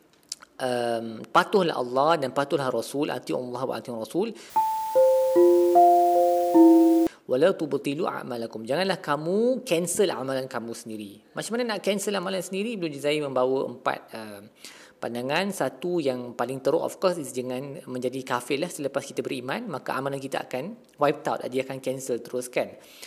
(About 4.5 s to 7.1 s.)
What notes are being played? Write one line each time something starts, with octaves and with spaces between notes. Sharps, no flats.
A5
C5
F4
F5
C5
E4